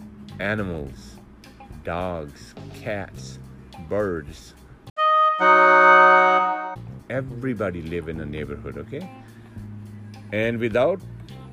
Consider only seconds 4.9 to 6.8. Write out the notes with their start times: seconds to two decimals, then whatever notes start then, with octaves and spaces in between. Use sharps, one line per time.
4.97 D#5
5.40 F#3 D#4 F#5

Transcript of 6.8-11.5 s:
Everybody live in a neighborhood, okay? And without